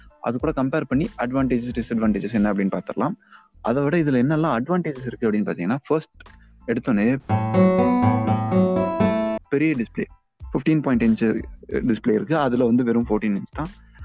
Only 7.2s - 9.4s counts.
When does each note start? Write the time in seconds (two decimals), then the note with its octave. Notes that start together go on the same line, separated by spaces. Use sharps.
7.29 A2
7.54 F#3
7.78 B3
8.02 A2
8.27 A2
8.51 F#3
8.76 E4
9.00 A3